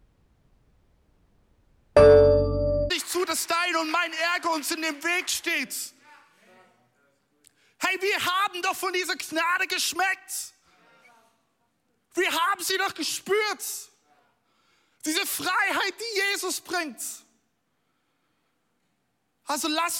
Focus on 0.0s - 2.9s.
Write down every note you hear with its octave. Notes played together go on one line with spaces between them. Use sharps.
F#1 D3 A4 D5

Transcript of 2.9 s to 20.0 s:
nicht zu, dass dein und mein Ärger uns in dem Weg steht. Hey, wir haben doch von dieser Gnade geschmeckt. Wir haben sie doch gespürt. Diese Freiheit, die Jesus bringt. Also lass